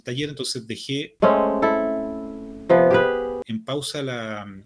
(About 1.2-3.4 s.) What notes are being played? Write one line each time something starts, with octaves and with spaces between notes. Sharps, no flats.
G#3 A3 C4 C#4
E4 A4
C3 F3 B3
G4 G#4 B4